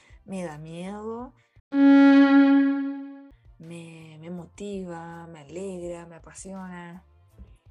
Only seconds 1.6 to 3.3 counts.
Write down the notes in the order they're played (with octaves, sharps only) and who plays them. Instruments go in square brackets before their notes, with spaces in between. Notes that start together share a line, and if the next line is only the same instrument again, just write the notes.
[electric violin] C#4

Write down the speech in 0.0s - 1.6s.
Me da miedo,